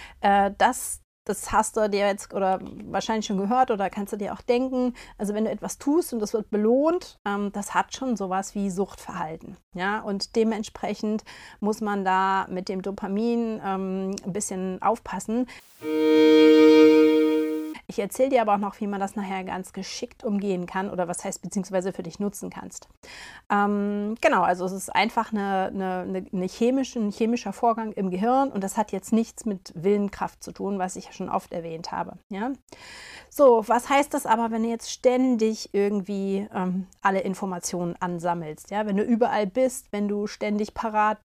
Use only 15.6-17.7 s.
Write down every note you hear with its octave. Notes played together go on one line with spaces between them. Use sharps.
D#4 A#4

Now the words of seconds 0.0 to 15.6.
äh, das, das hast du dir jetzt oder wahrscheinlich schon gehört oder kannst du dir auch denken. Also wenn du etwas tust und das wird belohnt, ähm, das hat schon sowas wie Suchtverhalten. Ja, und dementsprechend muss man da mit dem Dopamin ähm, ein bisschen aufpassen.